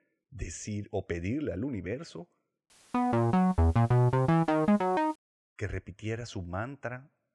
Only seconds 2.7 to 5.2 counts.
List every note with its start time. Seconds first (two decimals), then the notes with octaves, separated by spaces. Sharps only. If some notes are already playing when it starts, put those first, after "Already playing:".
2.94 B3
3.13 A#2
3.33 F#3
3.58 E2
3.76 A#2
3.90 B2
4.13 C3
4.28 E3
4.48 D#3
4.68 G#3
4.80 F#3
4.97 D#4